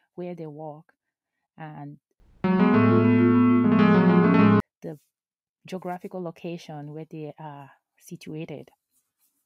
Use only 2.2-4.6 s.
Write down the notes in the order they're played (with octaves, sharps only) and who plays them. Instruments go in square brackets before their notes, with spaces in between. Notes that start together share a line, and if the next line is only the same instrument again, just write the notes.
[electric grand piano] F#3 [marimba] G#3
[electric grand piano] G#3 [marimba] B3
[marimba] A2 [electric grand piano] A3
[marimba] F4
B3
F4
B3
F4
[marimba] F3 [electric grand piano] G#3
[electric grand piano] A3
[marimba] F3 [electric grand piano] G#3
[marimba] F3 [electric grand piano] F#3
[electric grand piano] G#3 [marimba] F4
[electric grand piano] A3 [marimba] C#4
[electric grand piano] A3
[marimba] A2 [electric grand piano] G#3